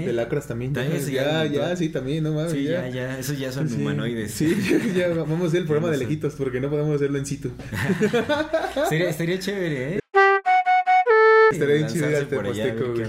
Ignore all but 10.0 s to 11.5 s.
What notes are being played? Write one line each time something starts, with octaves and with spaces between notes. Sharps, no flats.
G4
F#5
F#5
F#5
B4
A4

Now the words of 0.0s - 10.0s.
de lacras también. Ya, un ya, sí, también, no mames, Sí, ya, ya. esos ya son Sí. humanoides. Sí, ya, vamos a hacer el programa de lejitos porque no podemos hacerlo en situ. Sería, estaría chévere, ¿eh?